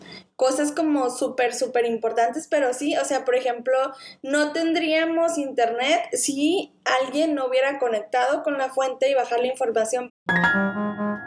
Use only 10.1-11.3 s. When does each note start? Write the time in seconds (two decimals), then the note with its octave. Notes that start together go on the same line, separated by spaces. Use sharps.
10.29 F3 G#6
10.36 A#6
10.44 F6 G#6
10.52 G3
10.74 G#3
10.97 G#3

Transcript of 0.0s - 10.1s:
cosas como súper, súper importantes, pero sí, o sea, por ejemplo, no tendríamos internet si alguien no hubiera conectado con la fuente y bajar la información